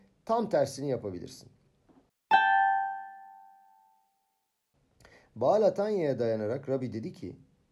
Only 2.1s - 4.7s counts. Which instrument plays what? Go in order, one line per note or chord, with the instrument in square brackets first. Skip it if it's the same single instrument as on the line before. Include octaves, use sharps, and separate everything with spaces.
[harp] G5 A5